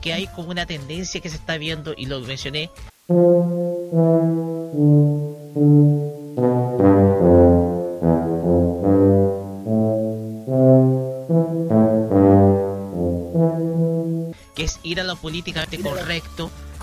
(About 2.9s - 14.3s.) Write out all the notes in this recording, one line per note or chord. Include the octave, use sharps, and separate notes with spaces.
F3
E3
D3
D3
B2
G2
F2
E2
F2
G2
A2
C3
E3
A2
G2
F2
E3
E3